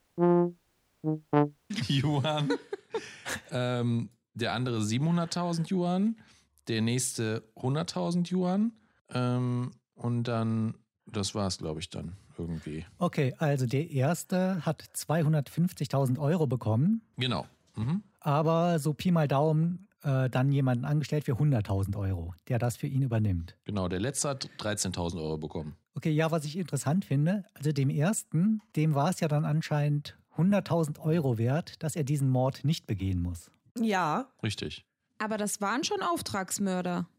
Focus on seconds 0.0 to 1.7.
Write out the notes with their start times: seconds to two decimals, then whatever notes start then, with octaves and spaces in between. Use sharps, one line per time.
0.18 F3
1.04 D#3
1.33 D3